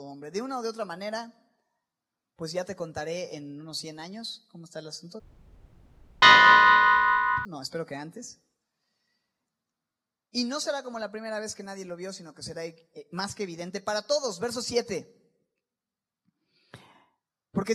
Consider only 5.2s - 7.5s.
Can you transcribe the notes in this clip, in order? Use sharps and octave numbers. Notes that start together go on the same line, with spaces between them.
B5 C6 D#6 F#6 A6 A#6